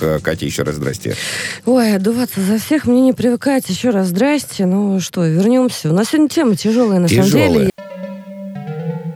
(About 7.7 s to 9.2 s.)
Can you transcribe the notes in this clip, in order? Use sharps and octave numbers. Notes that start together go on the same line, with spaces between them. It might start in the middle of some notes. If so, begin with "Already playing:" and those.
G3
F#3
G3
D3
D#3
E3
F3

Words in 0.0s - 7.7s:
Э, Катя, еще раз здрасте. Ой, отдуваться за всех мне не привыкать. Еще раз здрасте. Ну что, вернемся. У нас сегодня тема тяжелая, на тяжелая. самом деле.